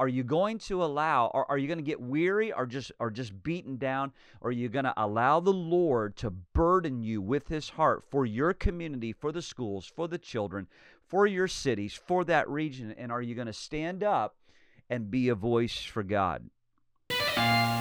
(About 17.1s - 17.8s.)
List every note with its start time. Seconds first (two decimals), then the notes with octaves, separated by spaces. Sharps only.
17.11 B4
17.20 D5
17.28 D#5
17.37 A#2 F5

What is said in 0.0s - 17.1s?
Are you going to allow, or are you going to get weary, or just, or just beaten down? Or are you going to allow the Lord to burden you with His heart for your community, for the schools, for the children, for your cities, for that region? And are you going to stand up and be a voice for God?